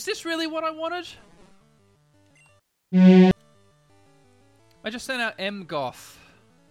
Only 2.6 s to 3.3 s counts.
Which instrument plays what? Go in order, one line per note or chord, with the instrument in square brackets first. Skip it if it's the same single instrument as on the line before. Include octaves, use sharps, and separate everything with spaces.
[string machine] F#3